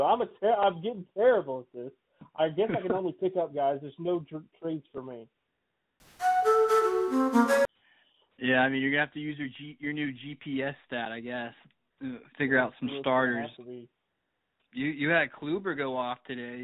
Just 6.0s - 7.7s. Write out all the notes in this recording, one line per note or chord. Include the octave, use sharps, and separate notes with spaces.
F#5
A4
A4
F#4
C4
A#3
C#5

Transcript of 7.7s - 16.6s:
Yeah, I mean you're gonna have to use your G, your new GPS stat, I guess. Figure out some starters. You you had Kluber go off today.